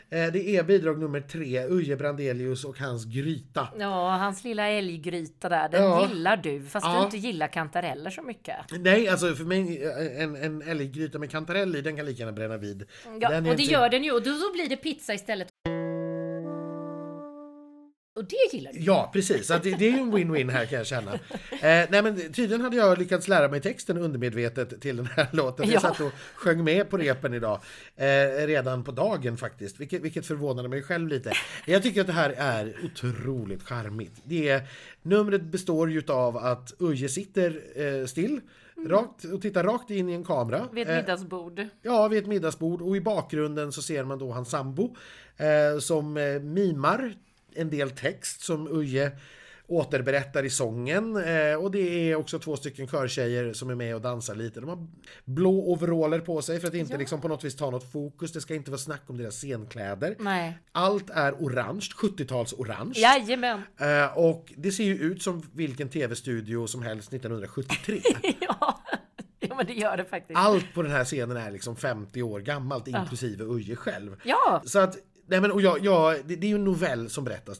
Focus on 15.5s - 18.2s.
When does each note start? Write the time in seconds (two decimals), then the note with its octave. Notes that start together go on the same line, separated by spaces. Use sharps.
15.66 E3 C#5
16.42 D4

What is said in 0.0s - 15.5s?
Eh, det är bidrag nummer tre, Uje Brandelius och hans gryta. Ja, hans lilla älggryta där, den Ja. gillar du. Fast du inte gillar kantareller så mycket. Nej, alltså för mig, eh, en, en älggryta med kantarell i, den kan lika gärna bränna vid. Ja, och det gör den ju. Och då, då blir det pizza istället.